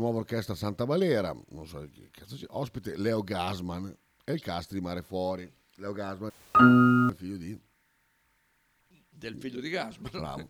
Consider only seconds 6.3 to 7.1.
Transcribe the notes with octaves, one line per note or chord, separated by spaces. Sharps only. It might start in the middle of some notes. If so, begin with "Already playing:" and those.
D#6
B2 F6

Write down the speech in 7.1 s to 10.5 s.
il figlio di Del figlio di Gasman. Bravo.